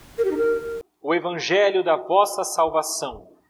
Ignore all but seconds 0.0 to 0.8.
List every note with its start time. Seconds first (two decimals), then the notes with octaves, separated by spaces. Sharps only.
0.18 A#4
0.25 G4
0.31 D#4
0.37 A#4